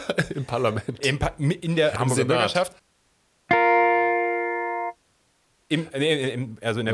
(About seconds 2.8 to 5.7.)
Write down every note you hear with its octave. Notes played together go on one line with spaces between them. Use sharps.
F4 A#4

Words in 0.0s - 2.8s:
Im Parlament. Im pa in der Hamburger Bürgerschaft.